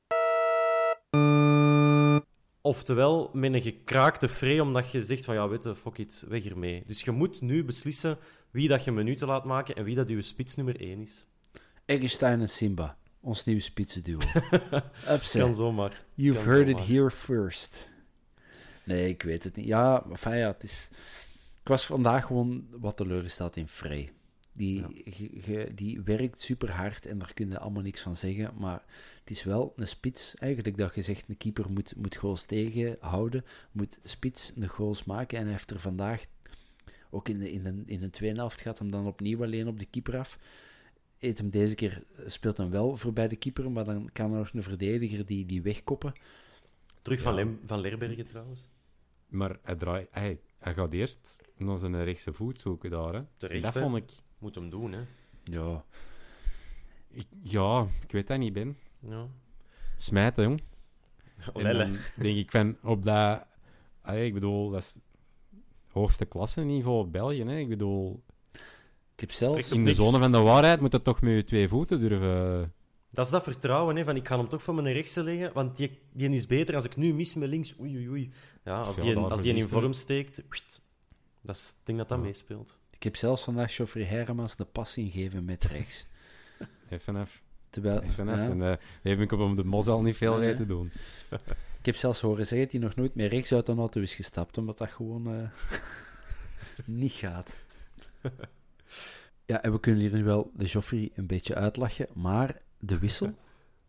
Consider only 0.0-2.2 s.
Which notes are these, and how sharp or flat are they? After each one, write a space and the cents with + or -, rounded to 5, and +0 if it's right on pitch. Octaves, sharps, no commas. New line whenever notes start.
A#4 +0 E5 -5
D3 -5 D6 +35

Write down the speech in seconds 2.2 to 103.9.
Oftewel met een gekraakte Frey, omdat je zegt van ja, weet je, fuck it, weg ermee. Dus je moet nu beslissen wie dat je minuten laat maken en wie dat je spits nummer 1 is. Eggestein en Simba, ons nieuwe spitsenduo. Upset. Kan zomaar. You've Kan heard it here first. Nee, ik weet het niet. Ja, ja, het is... Ik was vandaag gewoon wat teleurgesteld in Frey. Die, ge- ge- die werkt super hard en daar kun je allemaal niks van zeggen. Maar het is wel een spits, eigenlijk, dat je zegt: een keeper moet, moet goals tegenhouden, moet spits de goals maken. En hij heeft er vandaag, ook in de, in de, in de tweede helft, gaat hem dan opnieuw alleen op de keeper af. Eet hem deze keer, speelt hem wel voorbij de keeper, maar dan kan er nog een verdediger die, die wegkoppen. Terug van, Lem, van Lerbergen trouwens. Maar hij, draai, hij, hij gaat eerst naar zijn rechtse voet zoeken daar. Hè. Terecht, dat hè? vond ik, Moet hem doen, hè. Ja, ik... Ja, ik weet dat niet, Ben. Ja. Smijten, jong. En Olelle. dan denk ik van, op dat... Ik bedoel, dat is hoogste klasse niveau België. Hè. Ik bedoel, heb zelfs... In de niks. zone van de waarheid moet het toch met je twee voeten durven... Dat is dat vertrouwen, hè, van ik ga hem toch voor mijn rechtse leggen, want die, die is beter als ik nu mis met links. Oei, oei, oei. Ja, als Ja, die, als die in vorm steekt, dat is, ik denk dat dat Ja. meespeelt. Ik heb zelfs vandaag Geoffrey Hermans de pas ingegeven met rechts. FNF. Terwijl, FNF. ja, En uh, heb ik op de mos al niet veel nee. weten doen. ik heb zelfs horen zeggen dat hij nog nooit meer rechts uit een auto is gestapt, omdat dat gewoon eh, niet gaat. Ja, en we kunnen hier nu wel de Geoffrey een beetje uitlachen, maar de wissel,